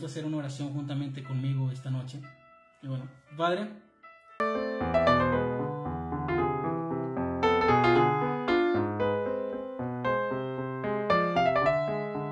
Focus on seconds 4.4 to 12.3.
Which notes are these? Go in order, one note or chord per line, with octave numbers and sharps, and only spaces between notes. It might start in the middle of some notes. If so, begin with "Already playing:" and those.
Already playing: A3 D5
C4
E2
E5
B2 D5
C5
G#3 B4
D3
E2
D3
F4
C3 G#4
E3
C3
F2
B3 A4
A4
B2 G#4
F4
D3 G#4
B3
D4 F4
G#2
G#3 B4
C4
C4
B2
G#3 C5
C3
C3
G#3
F3 D5
C3 F5
E5
D5
D3 E5
G#3
D3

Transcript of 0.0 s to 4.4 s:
a hacer una oración juntamente conmigo esta noche? Y bueno, Padre,